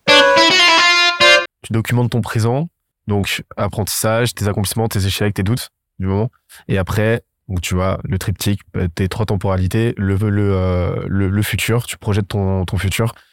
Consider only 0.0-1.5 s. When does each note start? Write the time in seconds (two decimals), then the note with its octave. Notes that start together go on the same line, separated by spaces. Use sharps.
0.09 D4 B4 C#5
0.38 E4
0.51 F#4
0.60 F4
0.69 E4
0.78 F4
1.21 F4 C5 D5